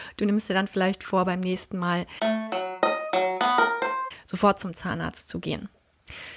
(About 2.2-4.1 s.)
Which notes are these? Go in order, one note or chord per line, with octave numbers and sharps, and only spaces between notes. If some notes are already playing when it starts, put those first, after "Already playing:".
A3
F#3
D#5
F#3
B3
A#4
C5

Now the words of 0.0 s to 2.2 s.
du nimmst dir dann vielleicht vor, beim nächsten Mal